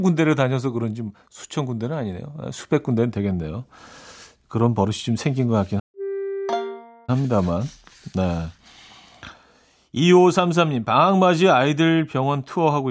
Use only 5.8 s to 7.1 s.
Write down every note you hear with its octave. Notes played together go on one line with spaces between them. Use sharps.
G4
A#3 F5